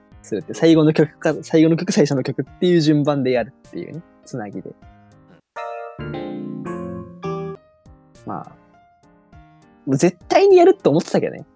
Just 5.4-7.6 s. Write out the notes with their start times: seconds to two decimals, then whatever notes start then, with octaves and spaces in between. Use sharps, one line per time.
5.56 A#4 D5 D#5 F5 D#6 E6
5.99 D2 A#2 D3 F6
6.14 D3 F3 G#3 C4
6.65 F2 A2 F3 C5 C#5
7.23 E2 G3 G4 D6 G#6